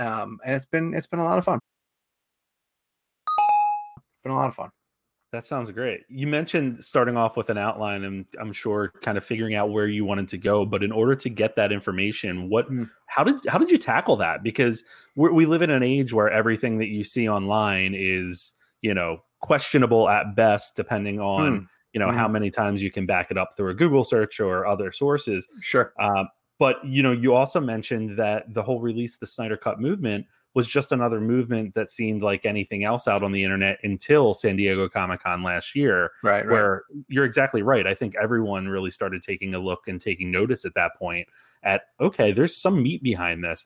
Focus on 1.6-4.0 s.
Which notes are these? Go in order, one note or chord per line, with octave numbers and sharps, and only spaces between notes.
D#6
G#5
G#5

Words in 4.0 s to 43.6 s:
It's been a lot of fun. That sounds great. You mentioned starting off with an outline and I'm sure kind of figuring out where you wanted to go, but in order to get that information, what mm. how did how did you tackle that? Because we live in an age where everything that you see online is, you know, questionable at best depending on, mm. you know, mm. how many times you can back it up through a Google search or other sources. Sure. Uh, but you know, you also mentioned that the whole release the Snyder Cut movement was just another movement that seemed like anything else out on the internet until San Diego Comic Con last year. Right. Where right. you're exactly right. I think everyone really started taking a look and taking notice at that point at okay, there's some meat behind this.